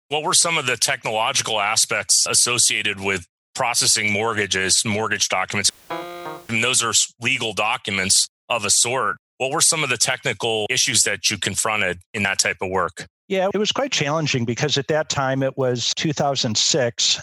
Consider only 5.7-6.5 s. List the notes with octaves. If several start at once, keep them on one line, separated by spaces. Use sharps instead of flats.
E3 F3
D#3